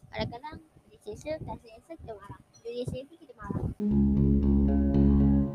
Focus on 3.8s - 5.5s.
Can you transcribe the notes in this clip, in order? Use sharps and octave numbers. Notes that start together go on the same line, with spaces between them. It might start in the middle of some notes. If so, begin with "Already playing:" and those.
Already playing: G#3
C#2
C#2
C#2
C#3
C#2
C#3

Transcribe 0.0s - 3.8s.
Kadang-kadang dia selesa, tak selesa, kita marah. Dia selesa, kita marah.